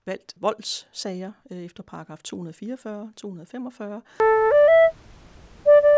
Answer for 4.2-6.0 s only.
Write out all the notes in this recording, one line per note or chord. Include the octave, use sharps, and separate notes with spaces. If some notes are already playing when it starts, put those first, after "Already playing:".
Already playing: A4
D5
E5
D5
D5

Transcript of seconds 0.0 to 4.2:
valgt voldssager øh, efter paragraf 244, 245,